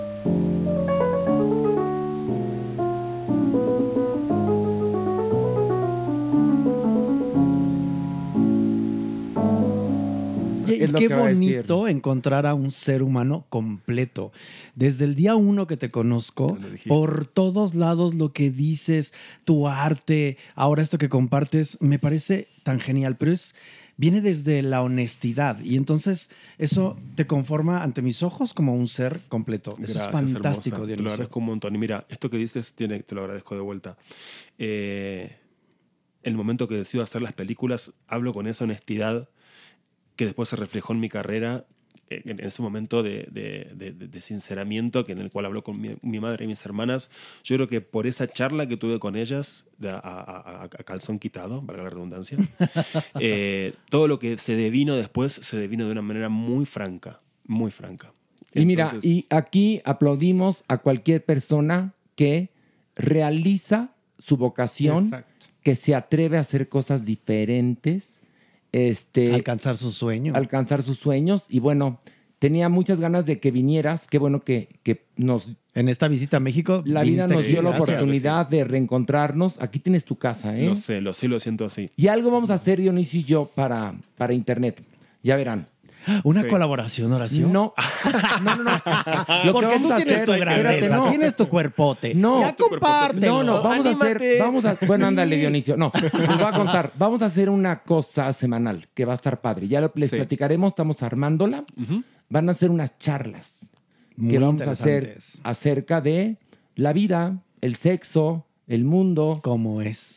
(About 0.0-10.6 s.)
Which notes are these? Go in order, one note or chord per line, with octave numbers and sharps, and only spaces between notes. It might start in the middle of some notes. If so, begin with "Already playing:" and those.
Already playing: G#2 D5
F1 F2 D3
D5
C#5
C#5
B4
C#5
D2 D3 C#5
G#4
A4
G#4
F#4
C#2 B2
F4
B1 A2 D4
C#4
B3
B3
B3
B3
D4
G#1 G#2 F4
G#4
G#4
G#4
F#4
F#4
A4
B1 B2 A4
B4
G#4
F#4
F4
D4
D2 D3 D4
C#4
B3
A3
B3
C#4
B3
F1 F2 C#3 C#4
A1 A2 C#4
G#1 G#2 A3
B3
C#4
B1 A2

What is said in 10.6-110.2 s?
Oye, es y lo qué que bonito encontrar a un ser humano completo. Desde el día uno que te conozco, por todos lados lo que dices, tu arte, ahora esto que compartes, me parece tan genial, pero es viene desde la honestidad y entonces eso te conforma ante mis ojos como un ser completo. Eso es fantástico. Te lo agradezco un montón. Y mira, esto que dices tiene, te lo agradezco de vuelta. Eh, el momento que decido hacer las películas, hablo con esa honestidad que después se reflejó en mi carrera, eh, en ese momento de, de- de- de- de sinceramiento que en el cual hablo con mi, mi madre y mis hermanas. Yo creo que por esa charla que tuve con ellas, a, a- a- a calzón quitado, valga la redundancia, eh, todo lo que se devino después se devino de una manera muy franca, muy franca. Y mira, y aquí aplaudimos a cualquier persona que realiza su vocación, Exacto. Que se atreve a hacer cosas diferentes, este, Alcanzar su sueño. alcanzar sus sueños. Y bueno, tenía muchas ganas de que vinieras. Qué bueno que, que nos... En esta visita a México, La vida nos dio la Gracias. oportunidad de reencontrarnos. Aquí tienes tu casa, ¿eh? Lo sé, lo sé, lo siento así. Y algo vamos a hacer Dionisio y yo para, para internet. Ya verán. ¿Una Sí. colaboración, Horacio? No. No, no, no. Lo que Porque vamos tú a tienes hacer- tu espérate, grandeza, no. tienes tu cuerpote. No. ya compártelo. No, no, vamos a Anímate. hacer, vamos a, bueno, Sí. ándale, Dionisio. No, les voy a contar. Vamos a hacer una cosa semanal que va a estar padre. Ya les Sí. platicaremos, estamos armándola. Van a ser unas charlas Muy que vamos a hacer interesantes. acerca de la vida, el sexo, el mundo, ¿Cómo es?